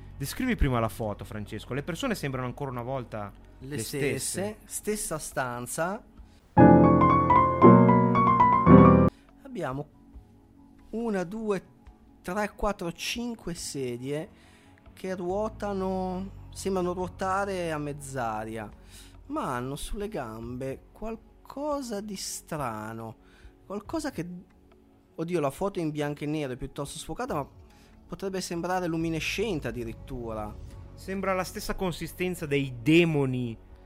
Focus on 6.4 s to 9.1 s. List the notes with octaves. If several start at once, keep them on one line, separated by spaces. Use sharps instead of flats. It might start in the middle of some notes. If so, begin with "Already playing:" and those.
F2 C3 E3 A3 D4 G#5
C#6
C6
C#6
B5
C6
B2 F#3 A#3 C6
B5
C#6
C6
B5
C6
E2 B2 G3 C4 C#6
C#6
D6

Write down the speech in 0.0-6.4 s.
Descrivi prima la foto, Francesco. Le persone sembrano ancora una volta Le, stesse, stessa stanza.